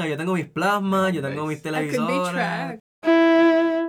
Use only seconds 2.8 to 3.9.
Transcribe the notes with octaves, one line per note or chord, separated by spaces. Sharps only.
E4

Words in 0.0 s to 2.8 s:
Ahí yo tengo mis plasmas, yo tengo mis televisores.